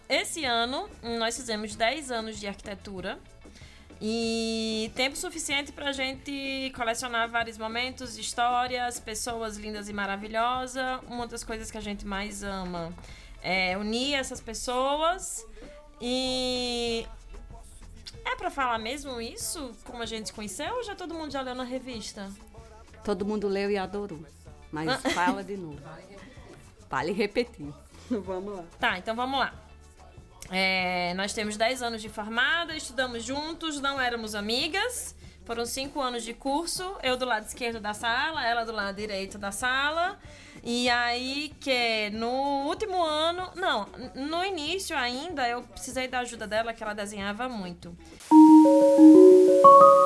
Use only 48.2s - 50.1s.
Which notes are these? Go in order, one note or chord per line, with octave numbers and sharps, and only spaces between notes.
D#4 A#5
D#4
C#5
C#5
D#4
F#4
F#4
C#5
C#5 C#6
C#5 D#6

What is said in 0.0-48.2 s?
Esse ano nós fizemos 10 anos de arquitetura e tempo suficiente para a gente colecionar vários momentos, histórias, pessoas lindas e maravilhosas. Uma das coisas que a gente mais ama é unir essas pessoas e é para falar mesmo isso, como a gente se conheceu, ou já todo mundo já leu na revista? Todo mundo leu e adorou. Mas ah. fala de novo. Vale repetir. vamos lá. Tá, então vamos lá. É, nós temos 10 anos de formada, estudamos juntos, não éramos amigas. Foram cinco anos de curso, eu do lado esquerdo da sala, ela do lado direito da sala. E aí que no último ano, não, no início ainda eu precisei da ajuda dela, que ela desenhava muito